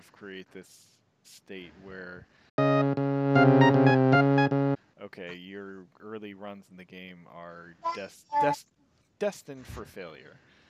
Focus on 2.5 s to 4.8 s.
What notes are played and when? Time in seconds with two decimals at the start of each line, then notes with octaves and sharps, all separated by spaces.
2.58 C#3 D#5
2.97 C#3
3.35 C3 F5
3.61 A#5
3.74 C3
3.87 G#5
4.12 C#3 F5
4.38 G#5
4.51 C#3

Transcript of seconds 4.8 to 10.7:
okay, your early runs in the game are des- des- destined for failure,